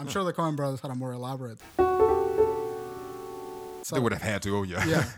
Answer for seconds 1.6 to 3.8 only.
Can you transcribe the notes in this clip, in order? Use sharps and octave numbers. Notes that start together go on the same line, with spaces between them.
F#4
A4
G4
A4